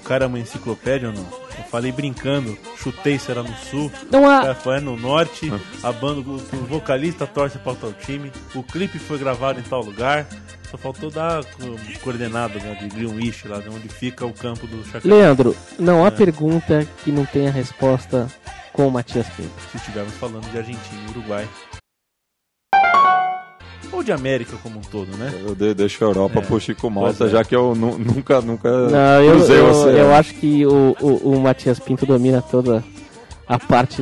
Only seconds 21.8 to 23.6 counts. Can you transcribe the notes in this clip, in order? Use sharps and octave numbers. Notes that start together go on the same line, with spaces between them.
G5
F5
C#6
F#5